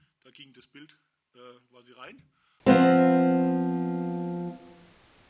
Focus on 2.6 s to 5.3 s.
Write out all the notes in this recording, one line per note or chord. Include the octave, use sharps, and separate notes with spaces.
F3 B3 C4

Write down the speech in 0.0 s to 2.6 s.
Da ging das Bild äh, quasi rein